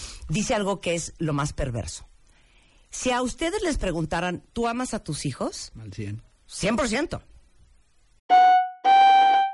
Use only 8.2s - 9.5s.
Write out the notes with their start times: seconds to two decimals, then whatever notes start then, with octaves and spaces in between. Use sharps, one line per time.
8.31 F#5
8.86 G5